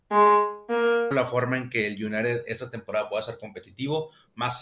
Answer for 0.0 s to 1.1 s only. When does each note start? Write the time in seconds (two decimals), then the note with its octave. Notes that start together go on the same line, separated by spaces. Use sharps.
0.11 G#3
0.70 A#3